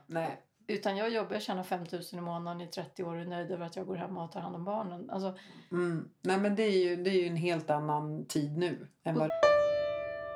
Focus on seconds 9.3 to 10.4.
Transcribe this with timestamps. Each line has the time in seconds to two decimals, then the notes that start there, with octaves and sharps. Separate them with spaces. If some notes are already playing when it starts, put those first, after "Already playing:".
Already playing: E5
9.43 D5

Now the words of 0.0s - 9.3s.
Nej. Utan jag jobbar, jag tjänar 5 000 i månaden i 30 år och är nöjd över att jag går hemma och tar hand om barnen. Alltså, Mm. Nej men det är, ju, det är ju en helt annan tid nu än vad